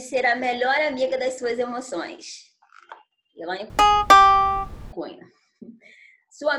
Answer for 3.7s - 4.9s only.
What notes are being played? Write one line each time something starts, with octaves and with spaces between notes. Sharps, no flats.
G#4
G4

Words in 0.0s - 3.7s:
ser a melhor amiga das suas emoções. Elaine